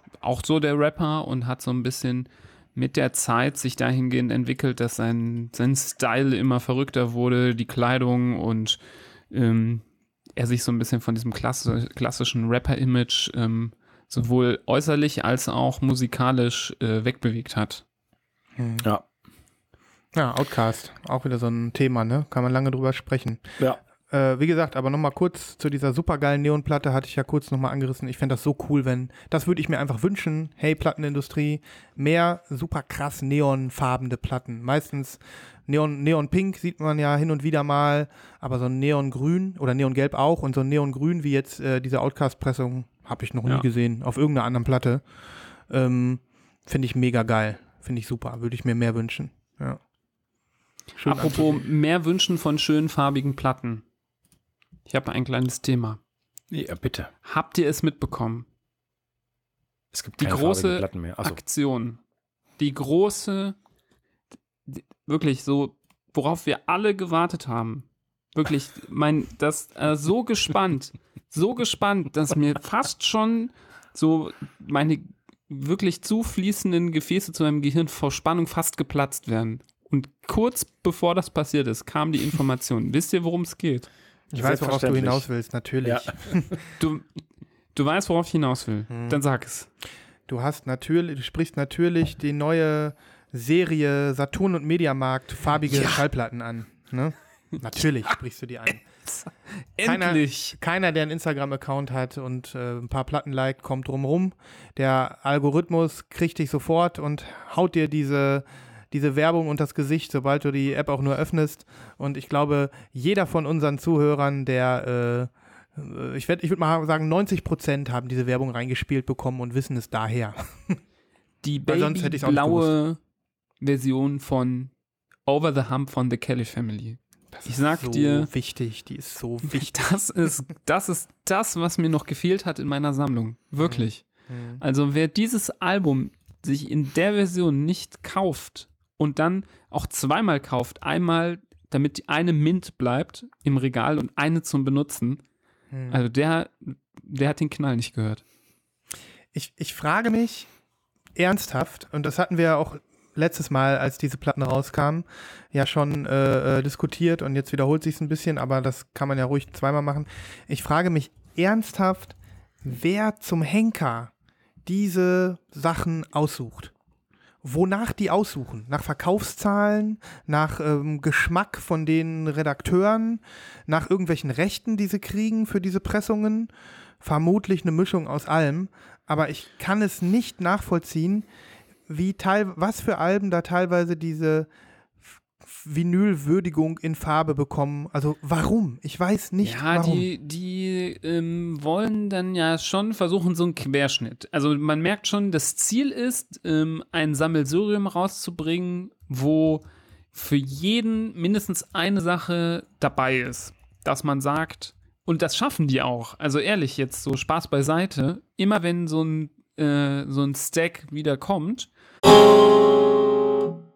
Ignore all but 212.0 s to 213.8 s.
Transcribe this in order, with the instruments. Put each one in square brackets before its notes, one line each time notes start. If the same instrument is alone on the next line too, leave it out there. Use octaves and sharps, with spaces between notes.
[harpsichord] C3 F#3 G#3 C#4 F4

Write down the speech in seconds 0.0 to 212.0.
auch so der Rapper und hat so ein bisschen mit der Zeit sich dahingehend entwickelt, dass sein, sein Style immer verrückter wurde, die Kleidung und ähm, er sich so ein bisschen von diesem klassi klassischen Rapper-Image ähm, sowohl äußerlich als auch musikalisch äh, wegbewegt hat. Ja. Ja, Outcast. Auch wieder so ein Thema, ne? Kann man lange drüber sprechen. Ja. Äh, wie gesagt, aber nochmal kurz zu dieser supergeilen Neonplatte hatte ich ja kurz nochmal angerissen. Ich fände das so cool, wenn, das würde ich mir einfach wünschen, hey Plattenindustrie, mehr super krass neonfarbene Platten. Meistens Neon, Neonpink sieht man ja hin und wieder mal, aber so ein Neongrün oder Neongelb auch und so ein Neongrün wie jetzt äh, diese Outcast-Pressung habe ich noch Ja. nie gesehen, auf irgendeiner anderen Platte. Ähm, Finde ich mega geil. Finde ich super. Würde ich mir mehr wünschen. Ja. Schön Apropos mehr Wünschen von schönen farbigen Platten. Ich habe ein kleines Thema. Ja, bitte. Habt ihr es mitbekommen? Es gibt Die keine große Aktion. Die große, die- wirklich so, worauf wir alle gewartet haben. Wirklich, mein, das äh, so gespannt, so gespannt, dass mir fast schon so meine wirklich zufließenden Gefäße zu meinem Gehirn vor Spannung fast geplatzt werden. Und kurz bevor das passiert ist, kam die Information. Wisst ihr, worum es geht? Ich weiß, worauf du hinaus willst, natürlich. Ja. Du, du weißt, worauf ich hinaus will. Hm. Dann sag es. Du hast natürlich, du sprichst natürlich die neue Serie Saturn und Mediamarkt farbige Schallplatten an. Ne? Natürlich sprichst du die an. Keiner- Endlich! Keiner, der einen Instagram-Account hat und äh, ein paar Platten liked, kommt drumrum. Der Algorithmus kriegt dich sofort und haut dir diese, diese Werbung und das Gesicht, sobald du die App auch nur öffnest. Und ich glaube, jeder von unseren Zuhörern, der, äh, ich, werd- ich würde mal sagen, 90 Prozent haben diese Werbung reingespielt bekommen und wissen es daher. Die babyblaue Version von Over the Hump von The Kelly Family. ich sag so dir, wichtig, die ist so wichtig. das ist, das ist das, was mir noch gefehlt hat in meiner Sammlung. Wirklich. Mhm. Also wer dieses Album sich in der Version nicht kauft und dann auch zweimal kauft, einmal damit die eine Mint bleibt im Regal und eine zum Benutzen, Mhm. also der, der hat den Knall nicht gehört. Ich, ich frage mich ernsthaft, und das hatten wir ja auch letztes Mal, als diese Platten rauskamen, ja schon äh, äh, diskutiert und jetzt wiederholt sich ein bisschen, aber das kann man ja ruhig zweimal machen. Ich frage mich ernsthaft, wer zum Henker diese Sachen aussucht. Wonach die aussuchen? Nach Verkaufszahlen, nach ähm, Geschmack von den Redakteuren, nach irgendwelchen Rechten, die sie kriegen für diese Pressungen? Vermutlich eine Mischung aus allem, aber ich kann es nicht nachvollziehen, wie teil, was für Alben da teilweise diese Vinylwürdigung in Farbe bekommen. Also warum? Ich weiß nicht Ja, warum. die, die ähm, wollen dann ja schon versuchen, so einen Querschnitt. Also man merkt schon, das Ziel ist, ähm, ein Sammelsurium rauszubringen, wo für jeden mindestens eine Sache dabei ist. Dass man sagt, und das schaffen die auch. Also ehrlich, jetzt so Spaß beiseite. Immer wenn so ein, äh, so ein Stack wieder kommt,